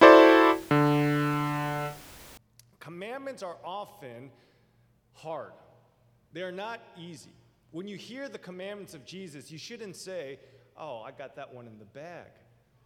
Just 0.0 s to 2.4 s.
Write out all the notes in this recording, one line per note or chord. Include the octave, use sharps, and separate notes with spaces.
E4 F#4 A4 C5 D5 A5
D3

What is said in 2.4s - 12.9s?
Commandments are often hard, they're not easy. When you hear the commandments of Jesus, you shouldn't say, Oh, I got that one in the bag.